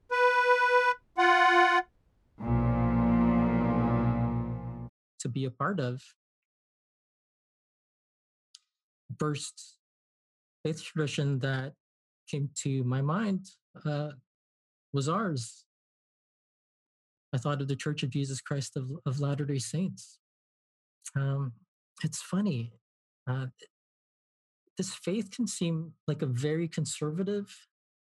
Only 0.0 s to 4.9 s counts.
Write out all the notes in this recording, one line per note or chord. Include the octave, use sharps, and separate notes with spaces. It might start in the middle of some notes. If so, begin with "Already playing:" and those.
B4
F4 F#5
B1 A#2 F3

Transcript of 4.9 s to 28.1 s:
to be a part of, first faith tradition that came to my mind uh, was ours. I thought of the Church of Jesus Christ of, of Latter day Saints. Um, it's funny. Uh, this faith can seem like a very conservative